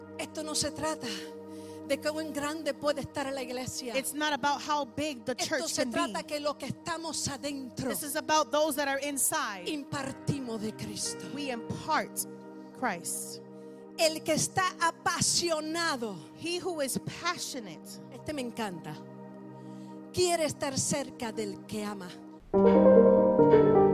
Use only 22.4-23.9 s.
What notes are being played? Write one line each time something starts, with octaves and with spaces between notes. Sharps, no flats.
G3
A#4
D#4 C5
C5
A#3 A#4
C5
D#4
D3 A#4
A4
G3
A4
G4